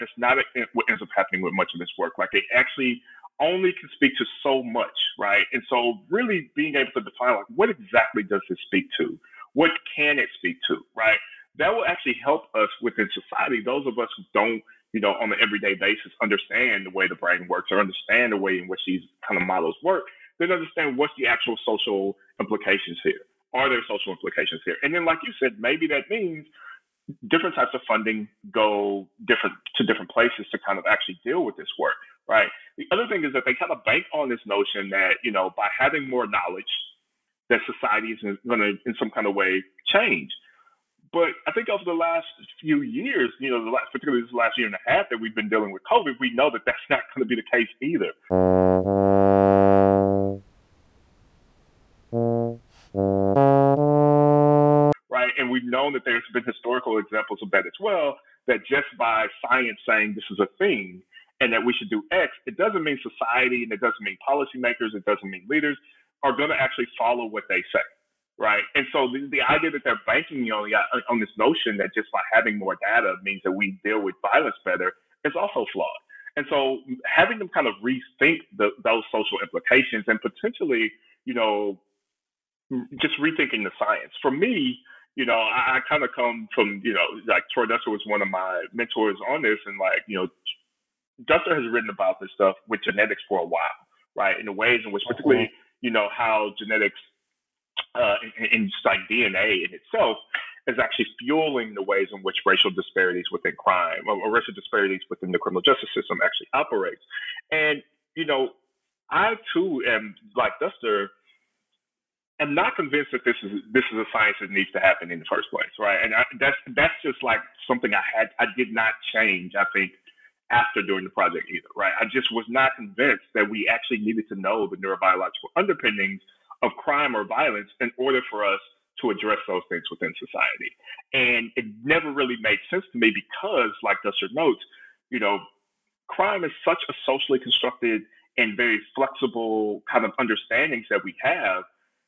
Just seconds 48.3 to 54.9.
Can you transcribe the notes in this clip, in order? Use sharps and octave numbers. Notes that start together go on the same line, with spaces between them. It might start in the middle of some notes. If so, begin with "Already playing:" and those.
Already playing: F#2
G2
A#2
G2
C#3
D3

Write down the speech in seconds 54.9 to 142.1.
right? And we've known that there's been historical examples of that as well. That just by science saying this is a thing, and that we should do X, it doesn't mean society and it doesn't mean policymakers, it doesn't mean leaders are going to actually follow what they say. Right. And so the, the idea that they're banking on, on this notion that just by having more data means that we deal with violence better is also flawed. And so having them kind of rethink the, those social implications and potentially, you know, just rethinking the science. For me, you know, I, I kind of come from, you know, like Troy Duster was one of my mentors on this and like, you know, Duster has written about this stuff with genetics for a while, right? In the ways in which, particularly, you know, how genetics uh, and, just like DNA in itself is actually fueling the ways in which racial disparities within crime or, racial disparities within the criminal justice system actually operates. And, you know, I too am like Duster am not convinced that this is this is a science that needs to happen in the first place, right? And I, that's that's just like something I had I did not change. I think after doing the project either, right? I just was not convinced that we actually needed to know the neurobiological underpinnings of crime or violence in order for us to address those things within society. And it never really made sense to me because, like Duster notes, you know, crime is such a socially constructed and very flexible kind of understandings that we have.